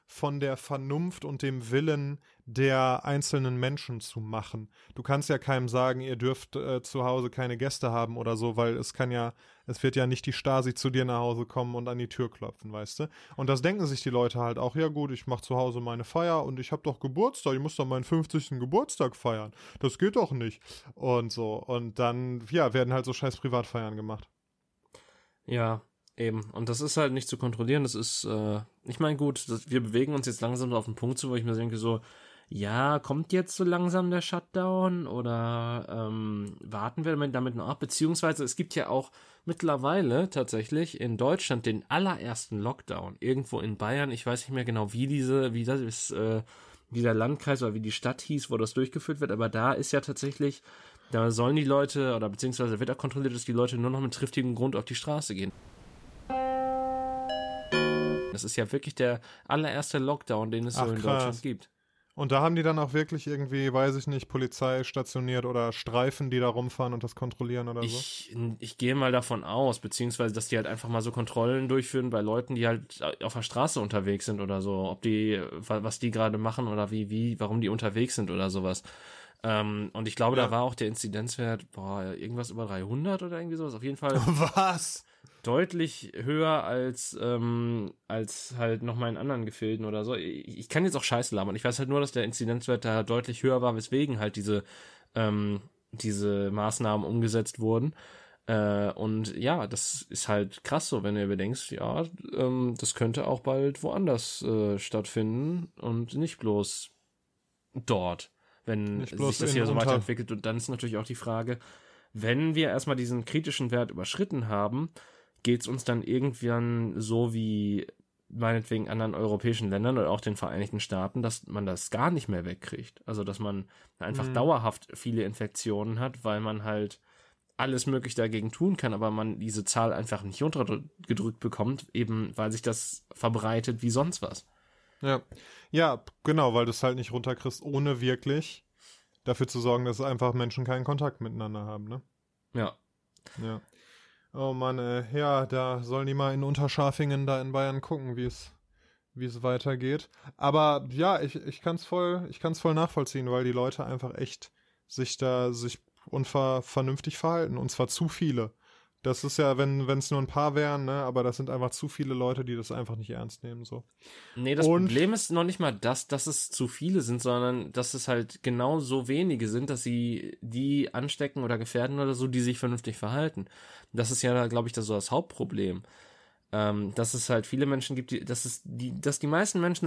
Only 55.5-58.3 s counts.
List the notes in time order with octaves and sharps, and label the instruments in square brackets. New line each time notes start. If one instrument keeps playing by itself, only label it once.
[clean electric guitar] C4
[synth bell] D#5
[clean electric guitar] D#2 [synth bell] F#4 C5 C#6